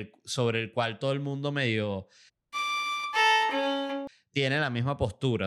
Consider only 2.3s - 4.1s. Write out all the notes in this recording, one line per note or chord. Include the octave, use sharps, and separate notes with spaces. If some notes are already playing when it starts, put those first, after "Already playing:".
D6
A4 A#5
C#4